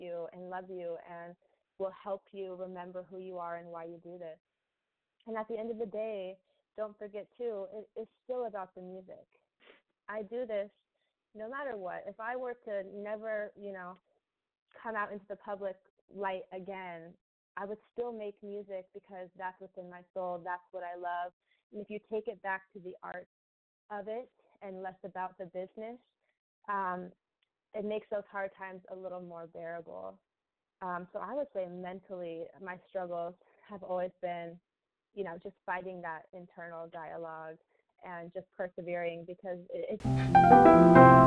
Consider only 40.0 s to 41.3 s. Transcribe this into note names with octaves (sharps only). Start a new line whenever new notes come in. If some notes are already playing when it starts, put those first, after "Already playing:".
C2
F3
G5
F5
B3 G4 G5
E4 E5
F3
C3 C4 C5